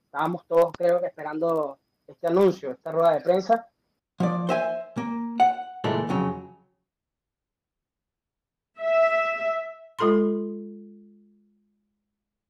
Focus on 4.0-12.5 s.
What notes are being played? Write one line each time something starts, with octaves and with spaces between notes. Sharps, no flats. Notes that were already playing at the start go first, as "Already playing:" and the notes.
F3 D5
C5 E5 G#5
A#3
F#5
C#2 A#2 E3 G#3 A3
F2 C#3 F#3
E5
G#3 F4 A4 B5 C6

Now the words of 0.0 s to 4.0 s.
Estábamos todos, creo que, esperando este anuncio, esta rueda de prensa.